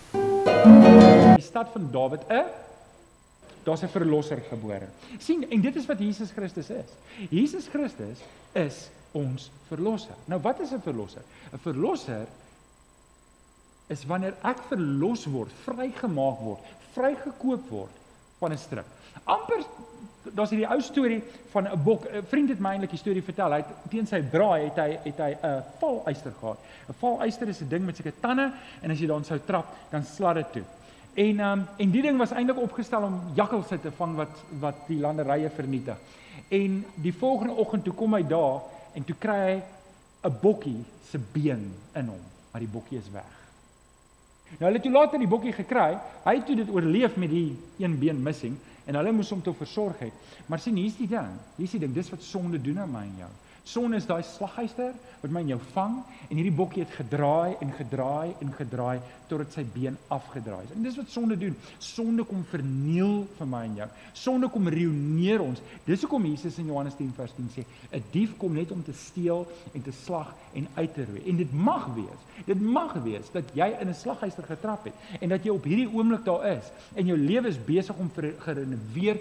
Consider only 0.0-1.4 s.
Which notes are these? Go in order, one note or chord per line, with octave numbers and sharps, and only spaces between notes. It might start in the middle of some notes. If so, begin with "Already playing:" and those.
G4
B4 D5 D#5 F5
A3 C#4
F#3 A3 F#4 A#4 C#5 D#5
F#2 B2 F3 E4 G#4 F5
D3 F#3 A3 D#4